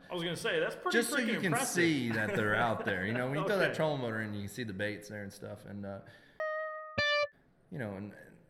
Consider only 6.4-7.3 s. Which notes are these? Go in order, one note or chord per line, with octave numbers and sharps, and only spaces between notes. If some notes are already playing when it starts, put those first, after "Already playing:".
Already playing: D#5
D5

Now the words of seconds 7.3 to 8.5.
you know, and